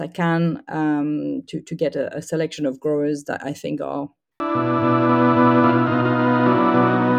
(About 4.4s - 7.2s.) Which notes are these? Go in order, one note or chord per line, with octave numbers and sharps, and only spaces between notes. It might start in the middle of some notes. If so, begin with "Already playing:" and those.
Already playing: D4 E4
B2
B2
B3
B2
B2 F4
E4
B2 D#4 F4
D#4 F4
B3
F4
F#3 D4 E4
B2
E4
D#4
B3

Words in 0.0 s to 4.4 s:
I can um, to to get a, a, selection of growers that I think are